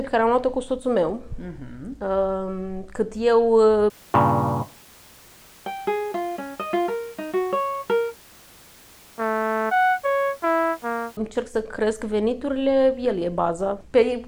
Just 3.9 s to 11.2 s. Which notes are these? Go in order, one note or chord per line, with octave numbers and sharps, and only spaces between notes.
G2 A#2 C#3
G5
G#4
F4
C#4
D#5
F4
A#4
D#4
F#4
C#5
A#4
A3
F#5
C#5
E4
A#3